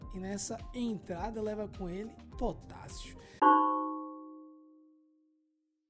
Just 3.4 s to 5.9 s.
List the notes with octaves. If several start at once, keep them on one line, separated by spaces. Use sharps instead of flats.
D#4 F#4 C5 C#6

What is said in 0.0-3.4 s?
E nessa entrada leva com ele potássio.